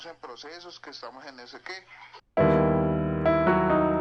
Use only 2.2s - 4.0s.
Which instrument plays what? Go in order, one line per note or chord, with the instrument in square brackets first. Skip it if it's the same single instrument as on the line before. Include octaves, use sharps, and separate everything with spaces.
[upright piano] D#2 D#3 G3 B3 [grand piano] E4
[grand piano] E4
F#3 F#4
D#4